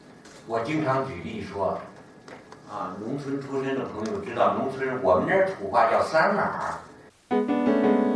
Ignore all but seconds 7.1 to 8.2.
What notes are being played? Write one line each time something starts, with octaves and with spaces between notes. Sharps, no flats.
G#3 B3
B3 D4
A3 C#4
G#3 B3